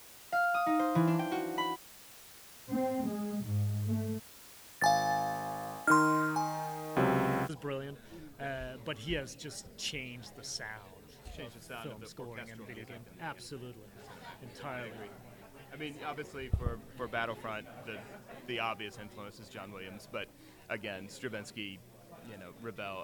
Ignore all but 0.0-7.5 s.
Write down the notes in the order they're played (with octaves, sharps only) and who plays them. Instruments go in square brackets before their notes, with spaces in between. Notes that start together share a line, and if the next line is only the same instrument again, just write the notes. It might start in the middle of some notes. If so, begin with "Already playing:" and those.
[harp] F5
D#6
D#4
C5
E3
D4
G5
F#4
B5
[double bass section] C4
G#3
G#2
A3
[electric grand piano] G#1 [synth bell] F5 G#5 A6
[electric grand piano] D#3 D#4 [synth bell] C6 F6
[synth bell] G#5
[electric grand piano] C#2 C3 F#3